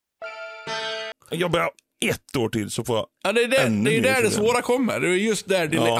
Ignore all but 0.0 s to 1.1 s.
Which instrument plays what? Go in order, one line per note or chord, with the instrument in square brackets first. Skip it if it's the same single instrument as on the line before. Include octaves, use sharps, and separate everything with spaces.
[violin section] A4 [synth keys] E5 F6 D7
[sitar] A3 [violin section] D#6 F#6 G6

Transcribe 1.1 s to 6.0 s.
Jobbar jag ett år till så får jag Ja, det är, där, det, är där det svåra kommer. Det är just där dile- Ja.